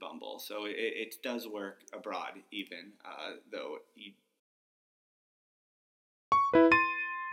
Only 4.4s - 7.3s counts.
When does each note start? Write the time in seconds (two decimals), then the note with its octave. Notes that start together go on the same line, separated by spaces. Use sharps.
6.32 C#6
6.53 E4 B4
6.71 C6 A6 D#7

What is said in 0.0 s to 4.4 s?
Bumble, so it, it does work abroad, even uh, though you